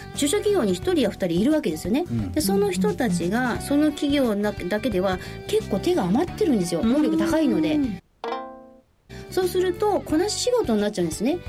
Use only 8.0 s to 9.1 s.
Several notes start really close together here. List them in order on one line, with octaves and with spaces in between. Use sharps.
A#3 E4 C4